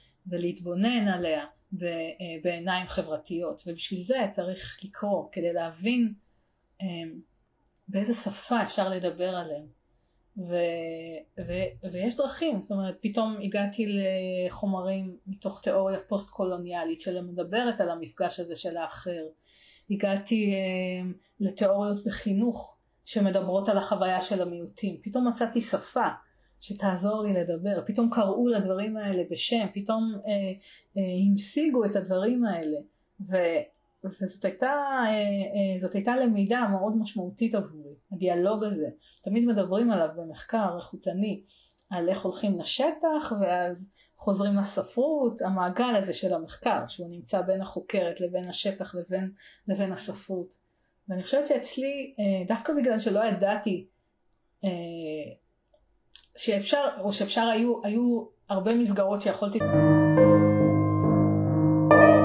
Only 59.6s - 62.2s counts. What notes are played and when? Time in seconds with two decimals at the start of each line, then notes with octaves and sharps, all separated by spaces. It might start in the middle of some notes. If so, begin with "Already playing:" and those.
Already playing: G#1 D5
59.73 D#3
60.17 G#2 C5
60.60 G#1
61.03 G#1
61.47 D#3
61.90 G#2 D5
62.01 D#5